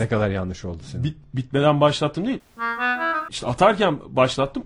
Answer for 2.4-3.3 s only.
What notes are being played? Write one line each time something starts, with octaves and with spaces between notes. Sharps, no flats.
A#3
B3
E4
D#4